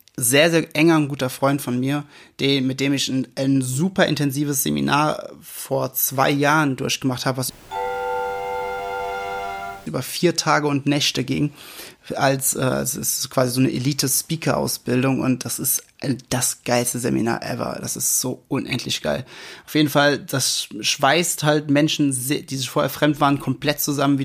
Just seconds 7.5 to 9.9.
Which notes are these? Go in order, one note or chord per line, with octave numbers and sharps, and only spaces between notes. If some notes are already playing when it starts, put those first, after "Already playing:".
G3 B4 F5 A5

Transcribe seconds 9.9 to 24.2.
über vier Tage und Nächte ging. Als äh, es ist quasi so eine Elite-Speaker-Ausbildung und das ist das geilste Seminar ever. Das ist so unendlich geil. Auf jeden Fall, das schweißt halt Menschen, die sich vorher fremd waren, komplett zusammen, wie